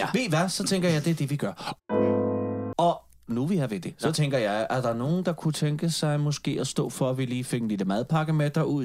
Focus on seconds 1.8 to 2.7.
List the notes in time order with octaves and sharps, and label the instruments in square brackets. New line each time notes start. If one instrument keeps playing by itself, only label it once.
[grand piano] G#2 F3 A3 C4 B4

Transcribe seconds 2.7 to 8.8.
Og nu vi er ved det, så ja. tænker jeg, er der nogen, der kunne tænke sig måske at stå for, at vi lige fik en lille madpakke med derud?